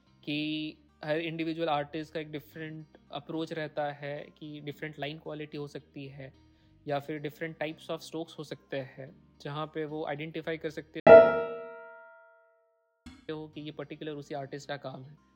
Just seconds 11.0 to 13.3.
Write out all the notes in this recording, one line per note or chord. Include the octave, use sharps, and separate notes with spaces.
A#4 E5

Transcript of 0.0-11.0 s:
कि हर इंडिविजुअल आर्टिस्ट का एक डिफरेंट अप्रोच रहता है कि डिफरेंट लाइन क्वालिटी हो सकती है या फिर डिफरेंट टाइप्स ऑफ़ स्ट्रोक्स हो सकते हैं जहाँ पे वो आइडेंटिफाई कर सकते